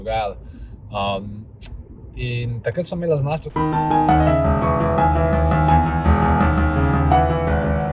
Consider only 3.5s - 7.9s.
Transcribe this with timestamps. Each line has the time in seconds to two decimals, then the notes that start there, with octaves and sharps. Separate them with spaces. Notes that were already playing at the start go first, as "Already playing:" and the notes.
3.56 D#3 B5
3.73 D#3 A5
3.90 D#3 G#5
4.09 D#2 F#5
4.20 D#5
4.27 C#3 E5
4.44 E1
4.61 E3 C#6
4.80 E3
4.98 D#2 G#5
5.15 E3
5.33 D#2
5.51 D#2
5.68 E2 G#5
5.86 E2
6.05 E1
6.22 E2
6.41 D#2
6.58 D#2
6.76 C#3
6.94 D#2
7.11 E3 F#5
7.30 E3
7.47 G#1
7.64 G#1